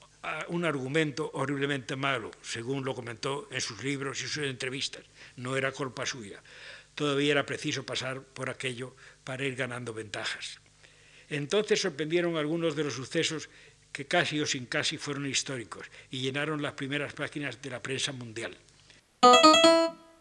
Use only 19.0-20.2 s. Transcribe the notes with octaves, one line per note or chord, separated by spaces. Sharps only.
B3
E5
D#4
E5
E4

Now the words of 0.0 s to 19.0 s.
un argumento horriblemente malo, según lo comentó en sus libros y sus entrevistas. No era culpa suya. Todavía era preciso pasar por aquello para ir ganando ventajas. Entonces sorprendieron algunos de los sucesos que casi o sin casi fueron históricos y llenaron las primeras páginas de la prensa mundial.